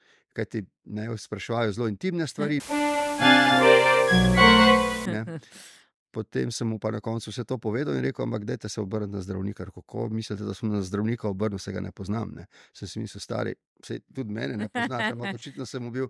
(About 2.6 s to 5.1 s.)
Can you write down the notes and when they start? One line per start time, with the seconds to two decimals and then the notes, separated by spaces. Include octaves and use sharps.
2.70 D4
3.20 C3 D4 F5 G#5 F#6 A6
3.58 G4 A#4 C5 D5
4.08 B1 F#3 G#6
4.36 A3 A#4 C5 F#5 C#6 B6
4.67 B4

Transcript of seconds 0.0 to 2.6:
kaj ti ne sprašujejo zelo intimne stvari.